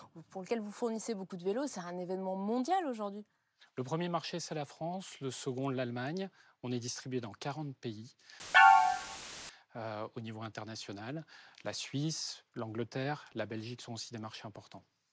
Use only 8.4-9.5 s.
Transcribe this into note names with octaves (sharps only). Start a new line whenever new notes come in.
F#5 G5 A5 C#6 F6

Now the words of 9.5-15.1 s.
Euh, au niveau international. La Suisse, l'Angleterre, la Belgique sont aussi des marchés importants.